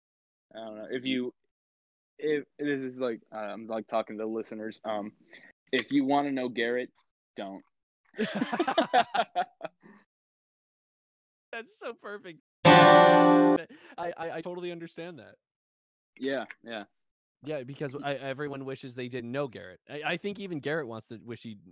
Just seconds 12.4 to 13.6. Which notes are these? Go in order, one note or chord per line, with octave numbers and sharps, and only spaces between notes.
F3 G3 D4 F#4 G4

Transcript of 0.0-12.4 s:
I don't know if you, if this is like uh, I'm like talking to listeners. Um, if you want to know Garrett, don't. That's so perfect.